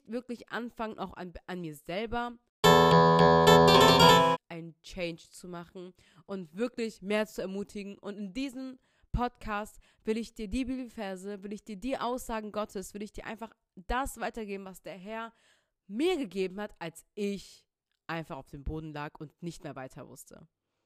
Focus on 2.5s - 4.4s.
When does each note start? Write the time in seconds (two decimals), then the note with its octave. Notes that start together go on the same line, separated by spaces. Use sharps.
2.64 E2 A4
2.91 E2
3.19 E2
3.47 E2 A4
3.68 G4
3.75 C3
3.81 A4
3.88 G4
4.00 E3 A#4
4.09 A4